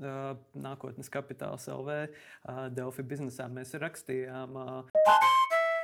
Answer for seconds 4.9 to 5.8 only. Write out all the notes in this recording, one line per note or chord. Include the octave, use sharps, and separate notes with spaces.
D#5
G#5 A5 C6 F#6
C6 C#7
E5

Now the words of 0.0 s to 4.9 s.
nākotnes kapitāls LV. Delfi biznesā mēs rakstījām